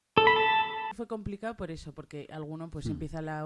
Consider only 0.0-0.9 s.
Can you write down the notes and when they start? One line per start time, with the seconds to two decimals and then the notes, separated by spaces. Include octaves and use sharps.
0.18 A4
0.27 B5
0.36 A5